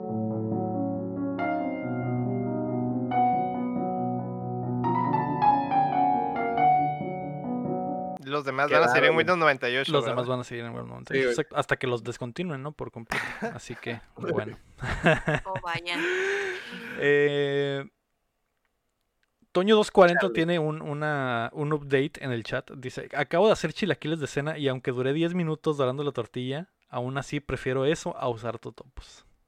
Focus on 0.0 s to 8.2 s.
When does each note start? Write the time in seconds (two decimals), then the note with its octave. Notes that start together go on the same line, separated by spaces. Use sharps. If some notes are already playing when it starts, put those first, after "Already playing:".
Already playing: F#3 A3
0.09 A2
0.30 A2
0.51 F#3
0.74 C#4
0.95 F#3
1.16 C#4
1.38 D#4 F5
1.60 C4
1.82 B2
2.03 B2
2.25 G3
2.47 D#4
2.68 B2
2.90 C4
3.11 B3 F#5
3.33 F#3
3.54 B3
3.76 F#3
3.97 B2
4.19 B3
4.41 B2
4.63 B2
4.84 F3 A#5
4.95 B5
5.04 D3 A#5
5.13 A5
5.27 D3
5.42 G#5
5.48 C#4
5.71 D3 G5
5.92 C#4 F#5
6.14 A#3
6.35 A#3 F5
6.57 D3 F#5
6.79 D3
7.00 F#3
7.22 D3
7.44 B3
7.65 F#3
7.87 D4